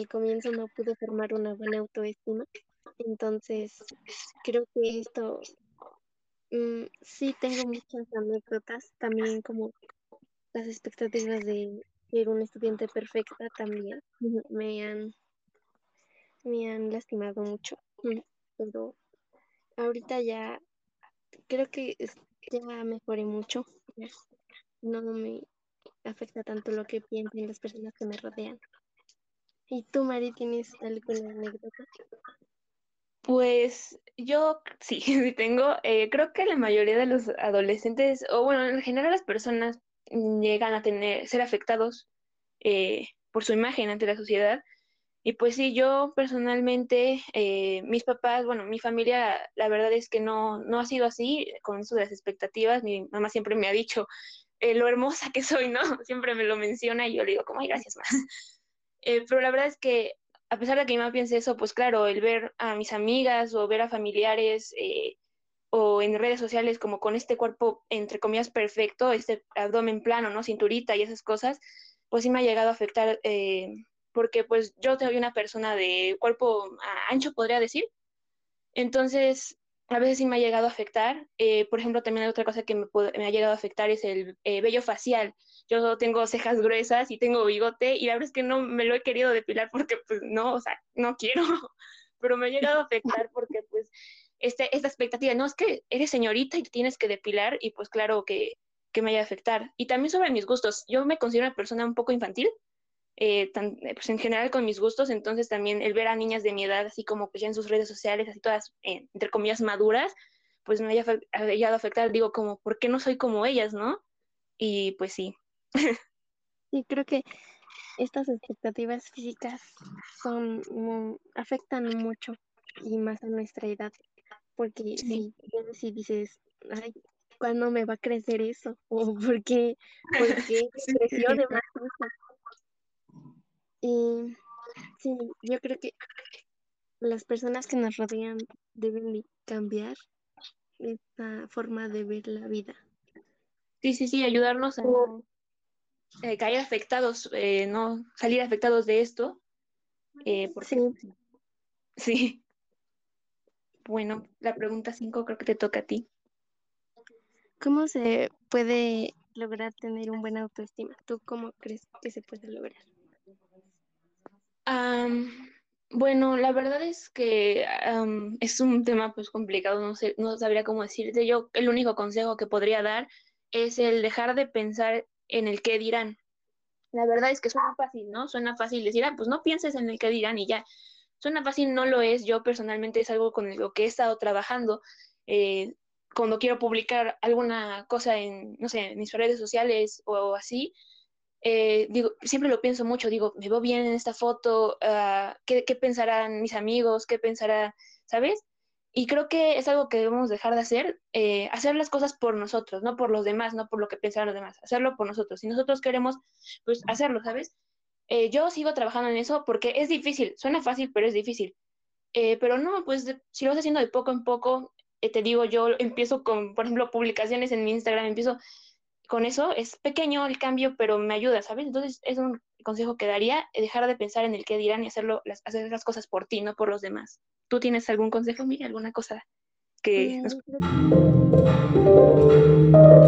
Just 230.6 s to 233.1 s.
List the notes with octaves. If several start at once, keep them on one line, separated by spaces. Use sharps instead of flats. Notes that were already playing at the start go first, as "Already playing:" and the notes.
Already playing: F2
C3 D#3
F2 C5
C3 D#3
D2 C5
D3
D2 G4
D5
D3 C5
A#4
D#2 A4
D#3
D#2
D#5
D#3 D5
C5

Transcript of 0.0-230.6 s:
el comienzo no pude formar una buena autoestima. Entonces, creo que esto mm, sí tengo muchas anécdotas, también como las expectativas de ser un estudiante perfecta también me han, me han lastimado mucho. Pero ahorita ya creo que ya mejoré mucho. No me afecta tanto lo que piensan las personas que me rodean. ¿Y tú, Mari, tienes alguna anécdota? Pues yo sí, sí tengo. Eh, creo que la mayoría de los adolescentes, o bueno, en general las personas llegan a tener, ser afectados eh, por su imagen ante la sociedad. Y pues sí, yo personalmente, eh, mis papás, bueno, mi familia, la verdad es que no, no ha sido así con eso de las expectativas. Mi mamá siempre me ha dicho lo hermosa que soy, ¿no? Siempre me lo menciona y yo le digo, como, ay, gracias, más. Eh, pero la verdad es que, a pesar de que mi mamá piense eso, pues claro, el ver a mis amigas o ver a familiares eh, o en redes sociales como con este cuerpo, entre comillas, perfecto, este abdomen plano, ¿no? Cinturita y esas cosas, pues sí me ha llegado a afectar, eh, porque pues yo soy una persona de cuerpo ancho, podría decir. Entonces, a veces sí me ha llegado a afectar. Eh, por ejemplo, también hay otra cosa que me, me, ha llegado a afectar es el eh, vello facial. Yo tengo cejas gruesas y tengo bigote y la verdad es que no me lo he querido depilar porque pues no, o sea, no quiero, pero me ha llegado a afectar porque pues este, esta expectativa, no, es que eres señorita y tienes que depilar y pues claro que, que me haya a afectar. Y también sobre mis gustos, yo me considero una persona un poco infantil, eh, tan, eh, pues en general con mis gustos, entonces también el ver a niñas de mi edad, así como pues ya en sus redes sociales, así todas, eh, entre comillas, maduras, pues me haya, llegado a afectar, digo, como, ¿por qué no soy como ellas, no? Y pues sí. Sí, creo que estas expectativas físicas son, afectan mucho y más a nuestra edad, porque si, si dices, ay, ¿cuándo me va a crecer eso? ¿O por qué, por qué creció de más Y sí, yo creo que las personas que nos rodean deben cambiar esta forma de ver la vida. Sí, sí, sí, ayudarnos a eh, caer afectados, eh, no salir afectados de esto. Eh, porque, sí. sí. Bueno, la pregunta 5 creo que te toca a ti. ¿Cómo se puede lograr tener un buen autoestima? ¿Tú cómo crees que se puede lograr? Bueno, la verdad es que es un tema pues complicado, no sé, no sabría cómo decirte. Yo el único consejo que podría dar es el dejar de pensar en el qué dirán. La verdad es que suena fácil, ¿no? Suena fácil decir, ah, pues no pienses en el qué dirán y ya. Suena fácil, no lo es. Yo personalmente es algo con lo que he estado trabajando. Eh, cuando quiero publicar alguna cosa en, no sé, en mis redes sociales o así, eh, digo, siempre lo pienso mucho, digo, me veo bien en esta foto, uh, ¿qué, ¿qué, pensarán mis amigos? ¿Qué pensará, sabes? Y creo que es algo que debemos dejar de hacer, eh, hacer las cosas por nosotros, no por los demás, no por lo que piensan los demás, hacerlo por nosotros. Si nosotros queremos, pues hacerlo, ¿sabes? Eh, yo sigo trabajando en eso porque es difícil, suena fácil, pero es difícil. Eh, pero no, pues si lo vas haciendo de poco en poco, te digo, yo empiezo con, por ejemplo, publicaciones en mi Instagram, empiezo con eso, es pequeño el cambio, pero me ayuda, ¿sabes? Entonces es un consejo que daría, dejar de pensar en el qué dirán y hacerlo, las, hacer las cosas por ti, no por los demás. ¿Tú tienes algún consejo, Miri, alguna cosa que, nos... creo